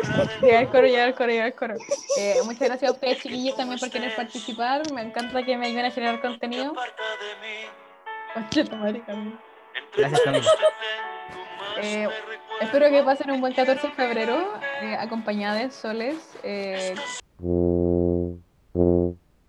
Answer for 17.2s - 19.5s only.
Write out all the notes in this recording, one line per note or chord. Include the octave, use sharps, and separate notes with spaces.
F2
F2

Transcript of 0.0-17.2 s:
Llega coro, llega el coro, llega el coro. Eh, muchas gracias a ustedes, chiquillos, también por querer participar. Me encanta que me ayuden a generar contenido. Gracias, más Eh. Espero que pasen un buen 14 de febrero, eh, acompañadas, soles. Eh,